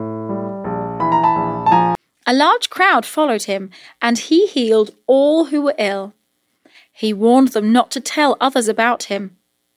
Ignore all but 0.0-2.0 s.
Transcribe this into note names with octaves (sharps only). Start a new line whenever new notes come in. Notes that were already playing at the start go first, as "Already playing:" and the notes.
Already playing: A2
G3
A#1
E3 B5
A#5
A5 B5
A#1
A5
F3 G#5 A#5